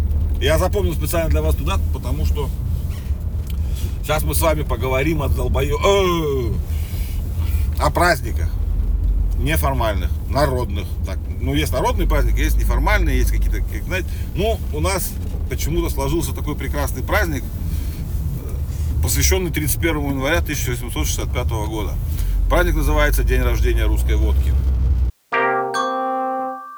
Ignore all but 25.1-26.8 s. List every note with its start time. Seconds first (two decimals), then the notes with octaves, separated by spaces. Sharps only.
25.32 C3 A#3 G4 A#4
25.74 C4 C#6 D6 G6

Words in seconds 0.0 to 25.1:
Я запомнил специально для вас туда, потому что сейчас мы с вами поговорим о долбою... Э, о праздниках. неформальных, народных. Так, ну, есть народный праздник, есть неформальные, есть какие-то, как, знаете. Ну, у нас почему-то сложился такой прекрасный праздник, посвященный 31 января 1865 года. Праздник называется День рождения русской водки.